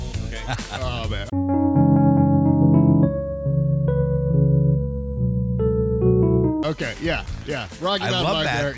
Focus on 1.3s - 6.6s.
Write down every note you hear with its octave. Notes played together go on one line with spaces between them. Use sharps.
F#2 C#4
C#4
D#4
C#3 E3 G#3 C#4
C#4
F#2 C#4
D#4
C#3 E3 G#3
E4
C#2 C#5
C#3 E3
C#2 B4
C#3 E3
C#2
B2 F#3
C#2 A4
B2 F#3 F#4
E4
D#4